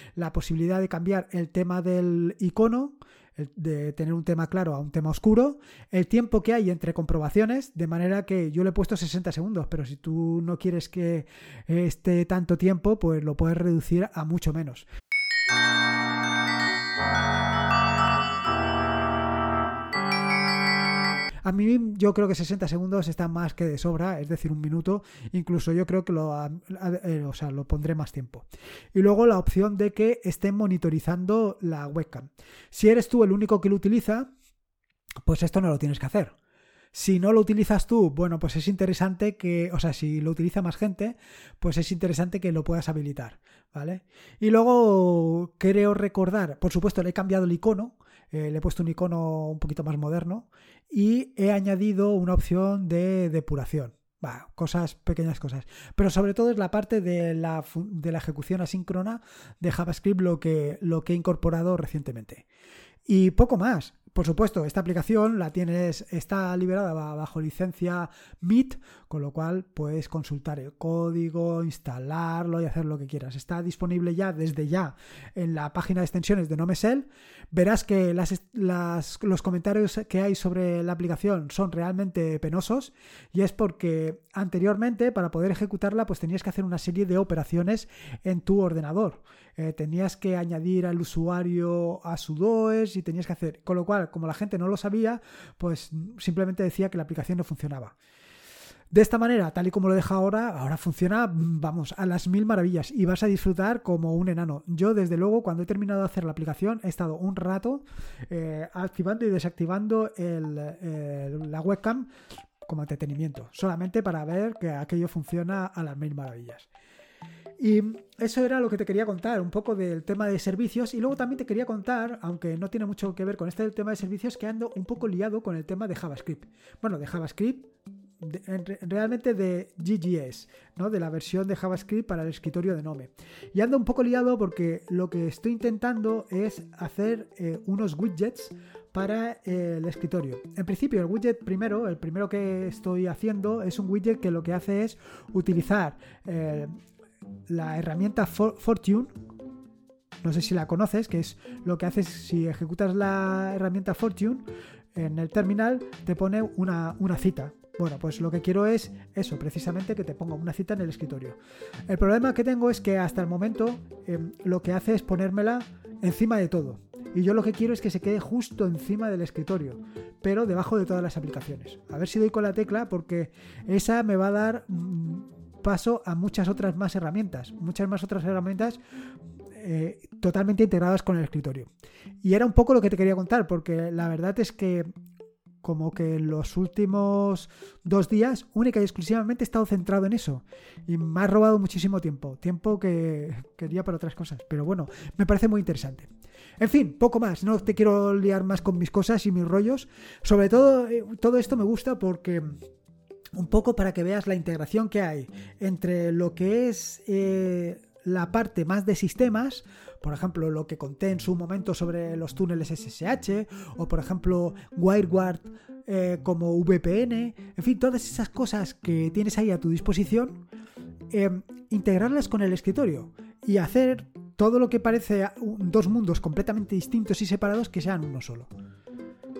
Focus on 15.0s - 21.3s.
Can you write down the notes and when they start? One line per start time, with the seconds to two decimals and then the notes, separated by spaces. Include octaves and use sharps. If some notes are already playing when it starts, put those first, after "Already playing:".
15.12 C#7
15.31 A#6
15.48 B2 A#3 D4 F#4 G6
15.57 A#6
15.65 G6
16.23 G6
16.36 C#7
16.48 B6
16.60 A#6
16.96 E2 C#3 F#3 A#3 A#6
17.15 F#6
17.34 F#6
17.53 E6
17.71 D6
17.98 E6
18.08 D6
18.45 E2 B2 A#3 E4 G4 E6
19.93 D3 G3 C#4 G4 B6
20.12 D7
20.30 C#7
20.48 B6
20.67 B6
20.85 C#7
21.05 B6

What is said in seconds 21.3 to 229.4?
A mí yo creo que 60 segundos está más que de sobra, es decir, un minuto, incluso yo creo que lo, eh, o sea, lo pondré más tiempo. Y luego la opción de que estén monitorizando la webcam. Si eres tú el único que lo utiliza, pues esto no lo tienes que hacer. Si no lo utilizas tú, bueno, pues es interesante que, o sea, si lo utiliza más gente, pues es interesante que lo puedas habilitar, ¿vale? Y luego creo recordar, por supuesto, le he cambiado el icono, eh, le he puesto un icono un poquito más moderno y he añadido una opción de depuración. Va, cosas, pequeñas cosas. Pero sobre todo es la parte de la, de la ejecución asíncrona de JavaScript lo que, lo que he incorporado recientemente. Y poco más. Por supuesto, esta aplicación la tienes, está liberada bajo licencia MIT, con lo cual puedes consultar el código, instalarlo y hacer lo que quieras. Está disponible ya desde ya en la página de extensiones de Nomesel. Verás que los comentarios que hay sobre la aplicación son realmente penosos y es porque anteriormente para poder ejecutarla pues tenías que hacer una serie de operaciones en tu ordenador. Eh, tenías que añadir al usuario a su DOES y tenías que hacer, con lo cual como la gente no lo sabía, pues simplemente decía que la aplicación no funcionaba. De esta manera, tal y como lo deja ahora, ahora funciona, vamos, a las mil maravillas y vas a disfrutar como un enano. Yo, desde luego, cuando he terminado de hacer la aplicación, he estado un rato eh, activando y desactivando la webcam como entretenimiento, solamente para ver que aquello funciona a las mil maravillas. Y eso era lo que te quería contar, un poco del tema de servicios. Y luego también te quería contar, aunque no tiene mucho que ver con este tema de servicios, que ando un poco liado con el tema de JavaScript. Bueno, de JavaScript, realmente de GGS, ¿no? de la versión de JavaScript para el escritorio de Nome. Y ando un poco liado porque lo que estoy intentando es hacer eh, unos widgets para eh, el escritorio. En principio, el widget primero, el primero que estoy haciendo, es un widget que lo que hace es utilizar eh, la herramienta Fortune, no sé si la conoces, que es lo que haces si ejecutas la herramienta Fortune en el terminal, te pone una, cita. Bueno, pues lo que quiero es eso, precisamente que te ponga una cita en el escritorio. El problema que tengo es que hasta el momento em, lo que hace es ponérmela encima de todo. Y yo lo que quiero es que se quede justo encima del escritorio, pero debajo de todas las aplicaciones. A ver si doy con la tecla porque esa me va a dar mm, paso a muchas otras más herramientas, muchas más otras herramientas eh, totalmente integradas con el escritorio. Y era un poco lo que te quería contar, porque la verdad es que como que en los últimos dos días única y exclusivamente he estado centrado en eso y me ha robado muchísimo tiempo, tiempo que quería para otras cosas, pero bueno, me parece muy interesante. En fin, poco más, no te quiero liar más con mis cosas y mis rollos, sobre todo eh, todo esto me gusta porque un poco para que veas la integración que hay entre lo que es eh, la parte más de sistemas, por ejemplo, lo que conté en su momento sobre los túneles SSH, o por ejemplo, WireGuard eh, como VPN, en fin, todas esas cosas que tienes ahí a tu disposición, eh, integrarlas con el escritorio y hacer todo lo que parece dos mundos completamente distintos y separados que sean uno solo